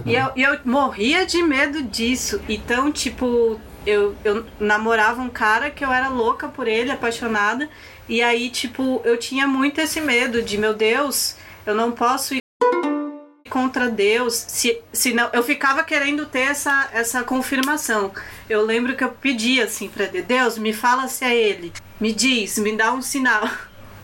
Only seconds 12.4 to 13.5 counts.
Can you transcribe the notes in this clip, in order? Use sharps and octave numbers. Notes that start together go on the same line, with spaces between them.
B4
F4
D4